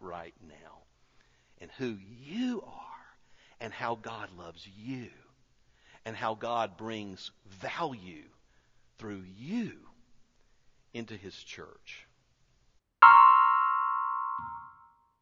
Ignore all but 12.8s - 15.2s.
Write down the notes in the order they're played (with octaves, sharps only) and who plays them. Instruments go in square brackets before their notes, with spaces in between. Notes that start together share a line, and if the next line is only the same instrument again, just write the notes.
[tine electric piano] A#5 C6 C#6 E6 F6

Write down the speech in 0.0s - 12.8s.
right now, and who you are, and how God loves you, and how God brings value through you into His church.